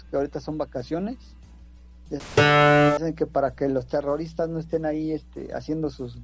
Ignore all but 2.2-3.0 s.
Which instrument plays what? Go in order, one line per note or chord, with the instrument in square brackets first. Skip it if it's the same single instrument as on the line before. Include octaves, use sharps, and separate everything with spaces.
[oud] D3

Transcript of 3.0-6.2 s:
saben que para que los terroristas no estén ahí este, haciendo sus